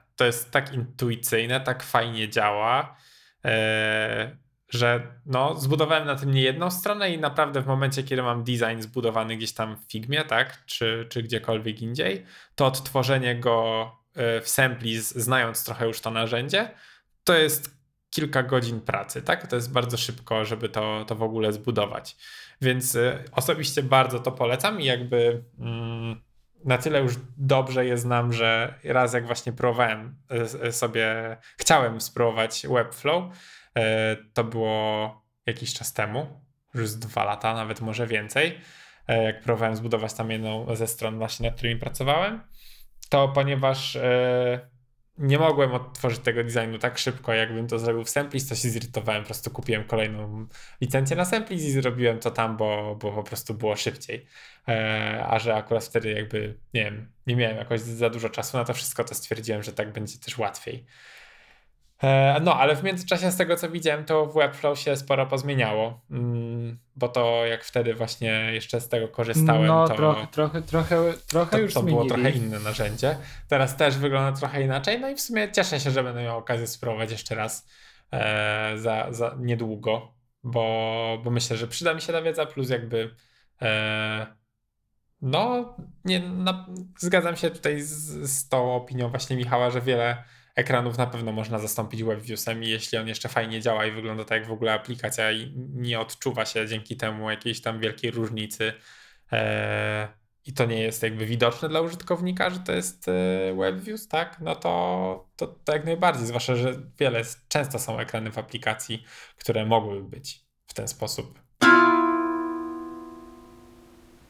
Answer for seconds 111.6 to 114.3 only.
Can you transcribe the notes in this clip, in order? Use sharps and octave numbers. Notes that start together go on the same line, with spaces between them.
B3 E4 F4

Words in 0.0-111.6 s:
To jest tak intuicyjne, tak fajnie działa, e, że no, zbudowałem na tym nie jedną stronę i naprawdę w momencie, kiedy mam design zbudowany gdzieś tam w Figmie, tak, czy, czy gdziekolwiek indziej, to odtworzenie go e, w Semplis, znając trochę już to narzędzie, to jest kilka godzin pracy, tak? To jest bardzo szybko, żeby to, to w ogóle zbudować. Więc y, osobiście bardzo to polecam i jakby mm, na tyle już dobrze je znam, że raz jak właśnie próbowałem y, y, sobie, chciałem spróbować Webflow, to było jakiś czas temu, już dwa lata, nawet może więcej, jak próbowałem zbudować tam jedną ze stron właśnie, nad którymi pracowałem, to ponieważ nie mogłem odtworzyć tego designu tak szybko, jakbym to zrobił w Semplis, to się zirytowałem. Po prostu kupiłem kolejną licencję na Semplis i zrobiłem to tam, bo, bo po prostu było szybciej. E, a że akurat wtedy jakby, nie wiem, nie miałem jakoś za dużo czasu na to wszystko, to stwierdziłem, że tak będzie też łatwiej. E, no, ale w międzyczasie z tego co widziałem, to w Webflow się sporo pozmieniało, mm, bo to jak wtedy właśnie jeszcze z tego korzystałem, no, to trochę, trochę, trochę, trochę to, już to zmienili. było trochę inne narzędzie. Teraz też wygląda trochę inaczej, no i w sumie cieszę się, że będę miał okazję spróbować jeszcze raz e, za, za niedługo, bo, bo myślę, że przyda mi się ta wiedza, plus jakby e, no, nie, na, zgadzam się tutaj z, z tą opinią właśnie Michała, że wiele ekranów na pewno można zastąpić WebViewsem jeśli on jeszcze fajnie działa i wygląda tak jak w ogóle aplikacja i nie odczuwa się dzięki temu jakiejś tam wielkiej różnicy e, i to nie jest jakby widoczne dla użytkownika, że to jest e, WebViews, tak? No to, to, to jak najbardziej, zwłaszcza, że wiele, często są ekrany w aplikacji, które mogłyby być w ten sposób